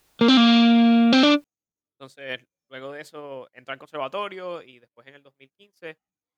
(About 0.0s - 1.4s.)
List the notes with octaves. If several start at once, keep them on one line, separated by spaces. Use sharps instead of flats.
A#3
C4
A#3
C4
D4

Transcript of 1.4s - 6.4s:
Entonces, luego de eso, entré al conservatorio y después en el 2015